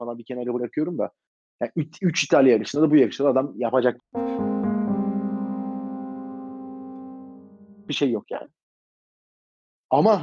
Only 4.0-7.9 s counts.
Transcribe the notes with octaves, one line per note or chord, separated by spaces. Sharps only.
A#3 C4
G#3 C4
G#3 A#3
G3 C4